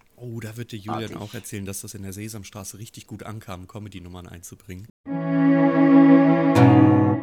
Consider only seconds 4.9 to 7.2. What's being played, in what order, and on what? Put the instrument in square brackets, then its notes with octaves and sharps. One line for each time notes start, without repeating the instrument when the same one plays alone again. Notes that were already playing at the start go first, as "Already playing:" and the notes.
[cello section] E3 C#4
[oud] G#2 B2 D#4